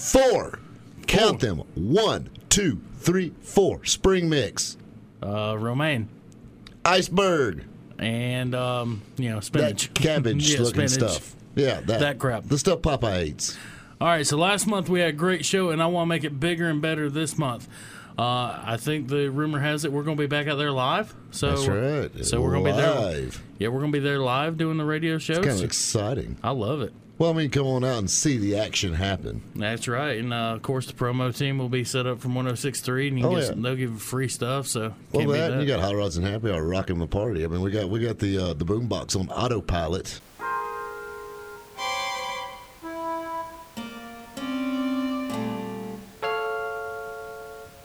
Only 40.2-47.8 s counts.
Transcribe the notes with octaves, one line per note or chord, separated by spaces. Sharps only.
G#4 A#4 C5
C5 C#5 G5 B5 C6 D6
E4
A#3 D5
C4 C#4 D5
A#2 G3 A3
A4 C#5 F5 F6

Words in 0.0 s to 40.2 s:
Four, count them. One, two, three, four. Spring mix, Uh, Romaine. iceberg, And, um, you know, that spinach. cabbage Yeah, looking spinach. stuff. Yeah, that That crap. The stuff Popeye eats. All right, so last month we had a great show, and I want to make it bigger and better this month. Uh, I think the rumor has it we're going to be back out there live. So That's right. So we're going to be there. live. Yeah, we're going to be there live doing the radio shows. Kind of exciting. I love it. Well, I mean, come on out and see the action happen. That's right, and uh, of course the promo team will be set up from 106.3, and Oh, get yeah. some, they'll give you free stuff. So Well, that, that. you got Hot Rods and Happy Hour rocking the party. I mean, we got we got the uh, the boombox on autopilot.